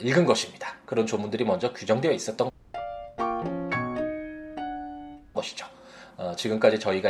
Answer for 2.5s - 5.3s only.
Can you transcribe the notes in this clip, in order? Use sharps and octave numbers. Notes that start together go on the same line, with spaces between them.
D5 F5
A#3 F4 G5 C#6 D6
F3 C#4
B1 B2 C#6 G#6 C#7
D#4 D#5
D4 F#5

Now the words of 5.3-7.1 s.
것이죠. 어, 지금까지 저희가